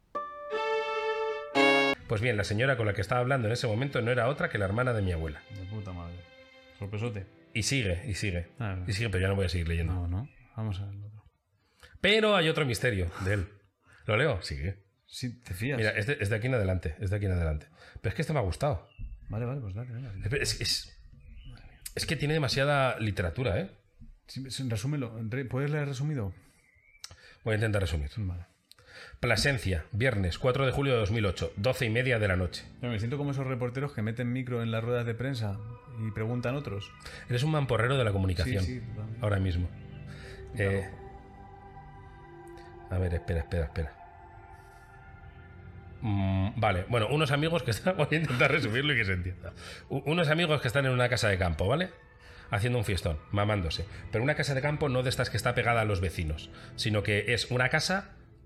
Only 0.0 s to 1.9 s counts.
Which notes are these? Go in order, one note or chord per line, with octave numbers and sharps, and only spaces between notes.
D5
A4
C#3 D#4 C#5 F5